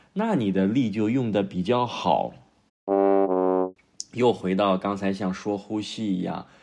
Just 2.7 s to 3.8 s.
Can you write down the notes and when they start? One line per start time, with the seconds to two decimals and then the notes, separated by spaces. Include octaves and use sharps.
2.88 G2
3.28 F#2